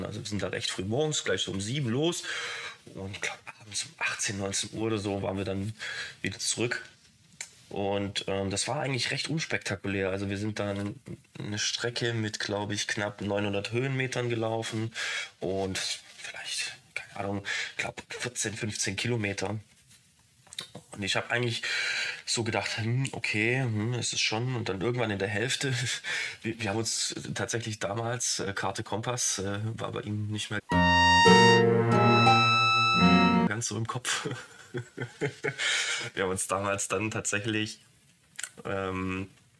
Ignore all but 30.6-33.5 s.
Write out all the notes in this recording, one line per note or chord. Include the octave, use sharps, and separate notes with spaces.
F2 A#5
A#2 F#3 A4 A#4
G3 G#3 E6
G5
F2 F#3 A#3